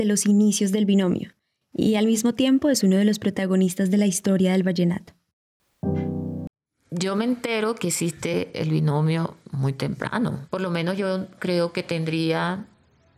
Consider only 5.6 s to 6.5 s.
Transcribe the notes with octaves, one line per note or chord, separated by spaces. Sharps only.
F#2 D#3 G3 B3 G4